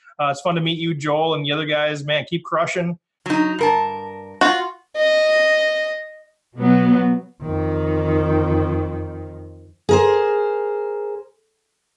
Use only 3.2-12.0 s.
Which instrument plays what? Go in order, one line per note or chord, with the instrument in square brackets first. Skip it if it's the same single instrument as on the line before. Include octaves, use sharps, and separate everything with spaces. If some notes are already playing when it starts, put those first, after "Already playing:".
[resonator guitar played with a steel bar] F#3 D#4
G2 A#4 A5
[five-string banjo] F4 F#4
[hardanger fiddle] D#5
[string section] B2 F#3 B3
[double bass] F2 D#3
[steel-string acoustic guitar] G#4 A#4 C5